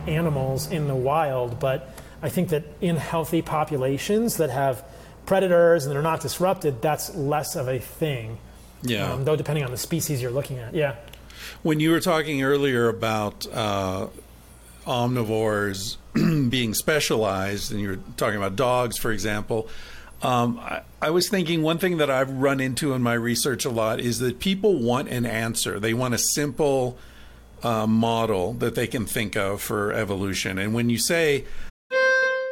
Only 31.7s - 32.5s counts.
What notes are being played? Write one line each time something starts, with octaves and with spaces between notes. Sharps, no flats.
C5